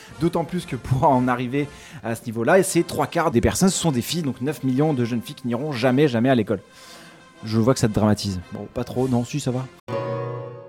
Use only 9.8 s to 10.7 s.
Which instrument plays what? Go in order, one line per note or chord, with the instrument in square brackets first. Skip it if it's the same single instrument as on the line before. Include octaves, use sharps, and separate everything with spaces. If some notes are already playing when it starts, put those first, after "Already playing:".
[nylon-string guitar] B2 D#3 C#5